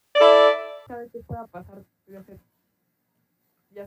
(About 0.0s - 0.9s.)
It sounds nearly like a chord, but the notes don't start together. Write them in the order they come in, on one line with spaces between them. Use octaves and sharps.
D5 A4 E4